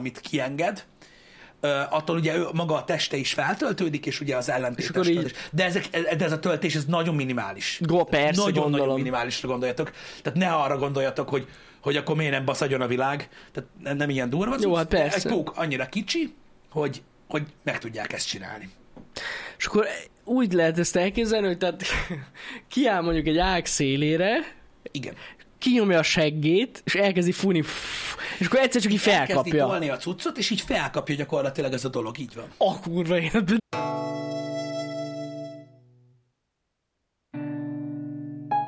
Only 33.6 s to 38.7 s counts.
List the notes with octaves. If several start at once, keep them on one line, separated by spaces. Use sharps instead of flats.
B2 D3 E5
B2 D3 D4
G#5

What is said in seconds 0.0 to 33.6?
amit kienged, attól ugye ő, maga a teste is feltöltődik, és ugye az ellentétes így-. De, ezek, de ez a töltés, ez nagyon minimális. Go, persze, Nagyon-nagyon gondolom. minimálisra gondoljatok. Tehát ne arra gondoljatok, hogy, hogy akkor miért nem baszagyon a világ. Tehát nem, nem ilyen durva. Jó, hát persze. Egy pók annyira kicsi, hogy, hogy meg tudják ezt csinálni. És akkor úgy lehet ezt elképzelni, hogy tehát kiáll mondjuk egy ág szélére, Igen. Kinyomja a seggét, és elkezdi fújni, és akkor egyszer csak így Elkezdi felkapja. tolni a cuccot, és így felkapja gyakorlatilag ez a dolog, így van. A kurva életben,